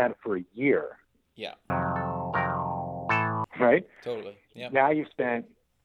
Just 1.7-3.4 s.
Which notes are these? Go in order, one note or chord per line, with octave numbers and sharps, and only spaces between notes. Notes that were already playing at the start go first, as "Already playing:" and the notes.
Already playing: F2 C3 D#3 F#3
A4
F2 C3 D#3 F#3 A#4
A2 E3 A4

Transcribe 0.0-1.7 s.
that for a year, Yeah.